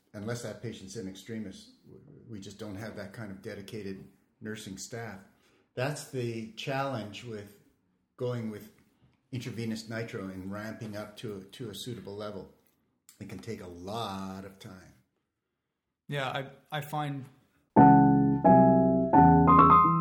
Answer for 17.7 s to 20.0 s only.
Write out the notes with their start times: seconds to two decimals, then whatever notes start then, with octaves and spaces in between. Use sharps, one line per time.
17.76 C#2 C#3 E3 F#5 A5
18.44 C2 C3 F#3 E5 G#5
19.13 E2 C#3 E3 F#5 A5
19.47 C6 D#6
19.58 C#6 E6
19.70 C6 D#6
19.84 E3